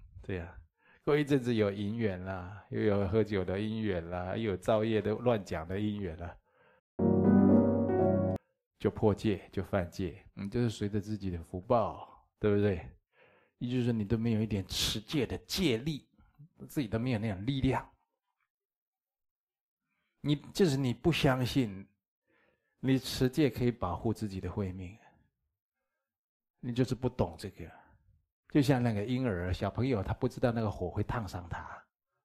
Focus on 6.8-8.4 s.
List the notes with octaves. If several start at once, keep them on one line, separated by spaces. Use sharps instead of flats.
G2 E3 F#3 A#3
G3 B3
D4
A#3 C#4
F#4
G2 E3 C#4 E4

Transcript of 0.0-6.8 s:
对呀。过一阵子有淫缘啦，又有喝酒的因缘啦，又有造业的乱讲的因缘啦。